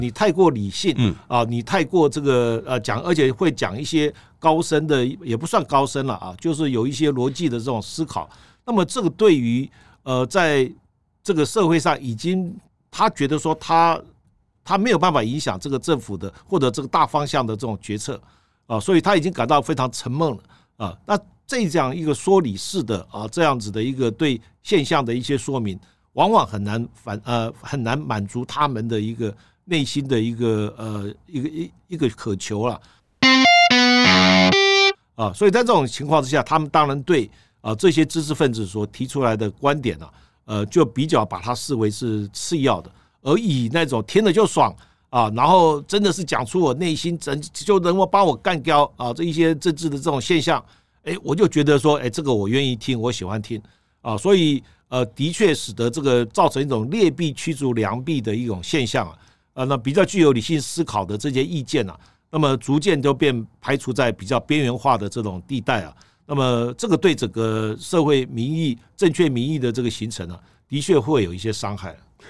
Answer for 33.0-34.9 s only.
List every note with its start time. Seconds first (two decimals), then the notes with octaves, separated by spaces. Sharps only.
33.23 C4
33.45 F5
33.71 B3
34.04 F#2
34.52 G4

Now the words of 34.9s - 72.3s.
啊，所以在这种情况之下，他们当然对啊这些知识分子所提出来的观点呢，呃，就比较把它视为是次要的，而以那种听了就爽啊，然后真的是讲出我内心真就能够帮我干掉啊这一些政治的这种现象。哎，我就觉得说，哎，这个我愿意听，我喜欢听啊，所以呃，的确使得这个造成一种劣币驱逐良币的一种现象啊，呃，那比较具有理性思考的这些意见啊，那么逐渐就变排除在比较边缘化的这种地带啊，那么这个对整个社会民意正确民意的这个形成啊，的确会有一些伤害。